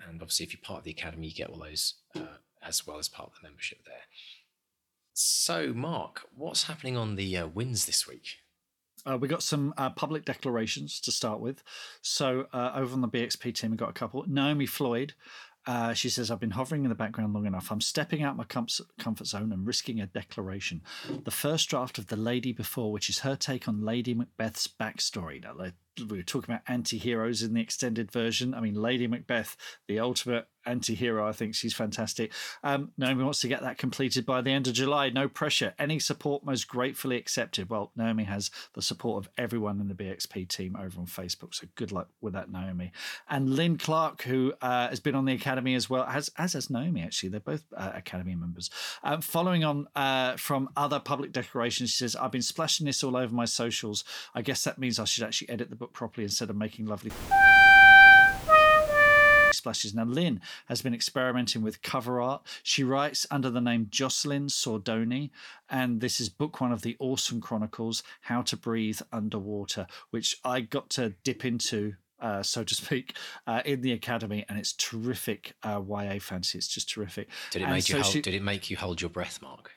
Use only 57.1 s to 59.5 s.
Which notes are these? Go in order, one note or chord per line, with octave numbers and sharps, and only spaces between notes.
G5
D#5
D5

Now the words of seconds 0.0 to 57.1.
And obviously, if you're part of the academy, you get all those uh, as well as part of the membership there. So, Mark, what's happening on the uh, wins this week? Uh, we got some uh, public declarations to start with. So, uh, over on the BXP team, we got a couple. Naomi Floyd uh, she says, I've been hovering in the background long enough. I'm stepping out my com- comfort zone and risking a declaration. The first draft of The Lady Before, which is her take on Lady Macbeth's backstory. Now, we were talking about anti heroes in the extended version. I mean, Lady Macbeth, the ultimate anti-hero. I think she's fantastic. Um, Naomi wants to get that completed by the end of July. No pressure. Any support most gratefully accepted. Well, Naomi has the support of everyone in the BXP team over on Facebook. So good luck with that, Naomi. And Lynn Clark, who uh, has been on the academy as well, as as has Naomi. Actually, they're both uh, academy members. Um, following on uh, from other public declarations, she says, "I've been splashing this all over my socials. I guess that means I should actually edit the book properly instead of making lovely